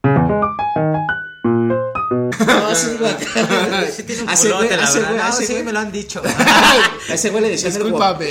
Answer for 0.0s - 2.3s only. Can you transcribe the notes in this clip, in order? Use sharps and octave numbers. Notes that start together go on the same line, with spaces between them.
C#3
E2
G#3
D6
G#5
D#3
G#5
F#6
A#2
C5
D#6
B2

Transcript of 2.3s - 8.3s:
No, sí, güey. ese güey, verdad. güey, a No, ese sí güey. me lo han dicho. A ese güey le decían el guapito.